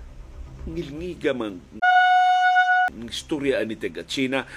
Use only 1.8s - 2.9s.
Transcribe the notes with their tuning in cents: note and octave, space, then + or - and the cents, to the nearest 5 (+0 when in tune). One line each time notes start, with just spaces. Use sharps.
F#5 -15